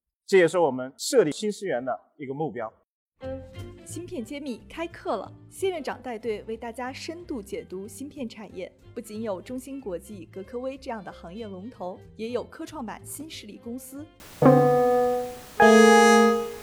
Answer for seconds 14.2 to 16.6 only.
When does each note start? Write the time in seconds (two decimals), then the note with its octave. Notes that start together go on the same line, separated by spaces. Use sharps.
14.42 D3 B3 C4
15.60 A3 A#3 G#4 G#5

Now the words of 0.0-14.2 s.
这也是我们设立新思源的一个目标。芯片揭秘开课了，谢院长带队为大家深度解读芯片产业。不仅有中芯国际、格科微这样的行业龙头，也有科创板新势力公司。